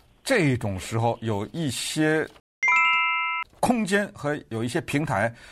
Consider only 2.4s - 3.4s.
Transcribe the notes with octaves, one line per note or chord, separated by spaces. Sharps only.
C7
B5 E6 D7 E7
F7
E7